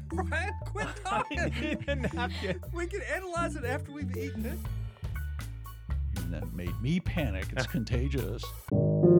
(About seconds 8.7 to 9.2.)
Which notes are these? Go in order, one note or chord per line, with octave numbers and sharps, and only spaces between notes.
G#1
F3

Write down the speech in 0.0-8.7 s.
Brian, quit talking. I need a napkin. We can analyze it after we've eaten it. And that made me panic. It's contagious.